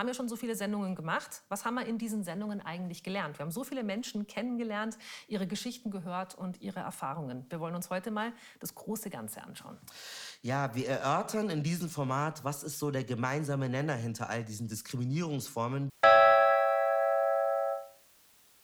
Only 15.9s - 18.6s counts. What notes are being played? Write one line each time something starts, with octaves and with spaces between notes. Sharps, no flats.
C#5 E5 G5 E6 G#6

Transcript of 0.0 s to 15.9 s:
haben ja schon so viele Sendungen gemacht. Was haben wir in diesen Sendungen eigentlich gelernt? Wir haben so viele Menschen kennengelernt, ihre Geschichten gehört und ihre Erfahrungen. Wir wollen uns heute mal das große Ganze anschauen. Ja, wir erörtern in diesem Format, was ist so der gemeinsame Nenner hinter all diesen Diskriminierungsformen,